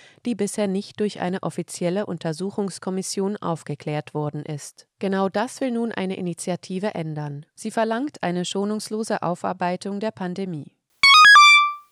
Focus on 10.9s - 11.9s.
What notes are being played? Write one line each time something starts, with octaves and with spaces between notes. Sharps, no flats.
C#6
D#6
G#6
D6